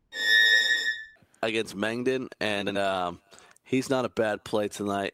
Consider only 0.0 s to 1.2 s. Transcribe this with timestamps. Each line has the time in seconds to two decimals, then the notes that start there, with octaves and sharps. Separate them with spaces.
0.16 A6 A#6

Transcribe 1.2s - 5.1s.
Against Mengden, and um, he's not a bad play tonight.